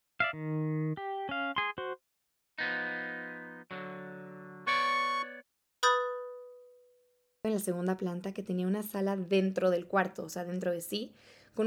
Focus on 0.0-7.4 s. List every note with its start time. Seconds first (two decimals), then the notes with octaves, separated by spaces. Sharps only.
0.20 D5 E5 F5
0.33 D#3
0.97 G4
1.29 C#4 F5
1.56 G#4 C6
1.78 F#4 C5
2.58 F3 B3 D#4
3.71 D3 F#3
4.67 B3 C#5 D5 C#6
5.83 B4 B5 D#6 G6 A6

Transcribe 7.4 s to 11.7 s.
en la segunda planta que tenía una sala dentro del cuarto, o sea, dentro de sí, con